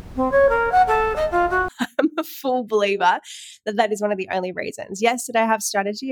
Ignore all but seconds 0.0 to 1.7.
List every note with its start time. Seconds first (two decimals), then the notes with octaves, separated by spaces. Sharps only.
0.16 C4
0.31 C#5
0.49 A#4
0.71 F#5
0.87 A4
1.15 D#5
1.31 F4
1.50 F#4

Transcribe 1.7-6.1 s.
I'm a full believer that that is one of the only reasons. Yes, did I have strategy?